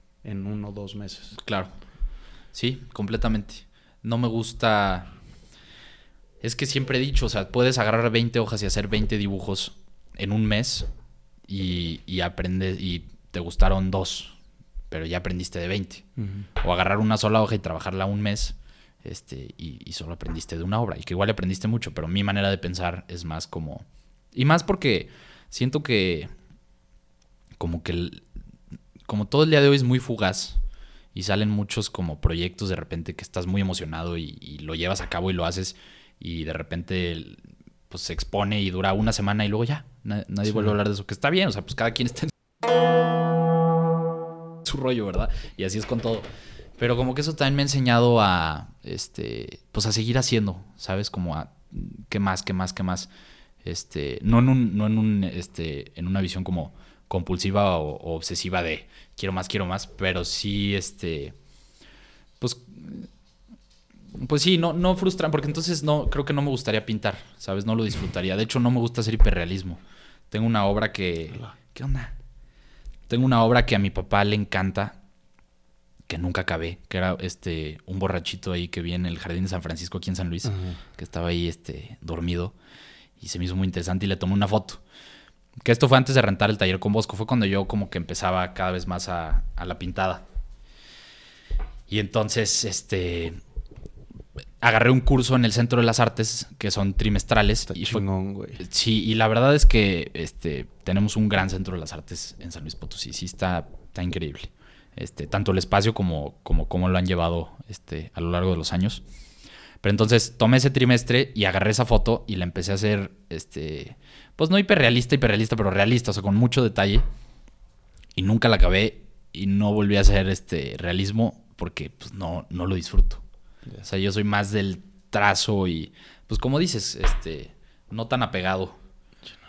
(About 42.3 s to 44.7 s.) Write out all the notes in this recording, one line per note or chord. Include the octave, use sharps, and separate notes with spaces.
E3 A#3 B3